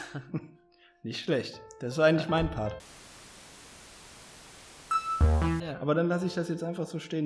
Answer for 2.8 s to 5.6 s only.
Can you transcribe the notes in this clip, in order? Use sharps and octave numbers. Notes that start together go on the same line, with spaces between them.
E6
D#2
E3